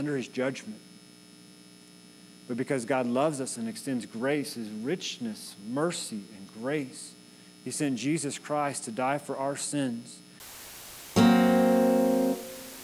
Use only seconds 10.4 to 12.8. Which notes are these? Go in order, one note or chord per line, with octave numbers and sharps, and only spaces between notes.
F#3 A#3 C4